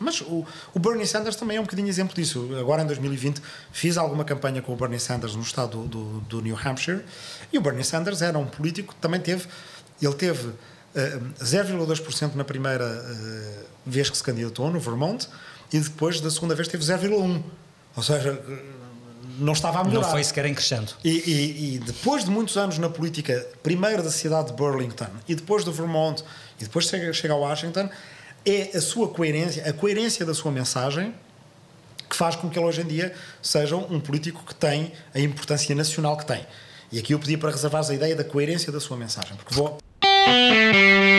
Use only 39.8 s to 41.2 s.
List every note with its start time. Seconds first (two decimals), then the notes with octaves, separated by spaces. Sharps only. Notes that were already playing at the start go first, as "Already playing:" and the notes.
40.04 G4
40.27 B3
40.50 A3
40.73 G3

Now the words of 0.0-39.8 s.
Mas o, o, Bernie Sanders também é um bocadinho exemplo disso. Agora, em 2020, fiz alguma campanha com o Bernie Sanders no estado do, do, do New Hampshire, e o Bernie Sanders era um político que também teve, ele teve 0,2% na primeira uh, vez que se candidatou, no Vermont, e depois, da segunda vez, teve 0,1%. Ou seja, não estava a melhorar. Não foi sequer em crescendo. E, e, e, depois de muitos anos na política, primeiro da cidade de Burlington, e depois do Vermont, e depois chega, chega a Washington, é a sua coerência, a coerência da sua mensagem que faz com que ele hoje em dia seja um político que tem a importância nacional que tem. E aqui eu pedi para reservares a ideia da coerência da sua mensagem, porque vou,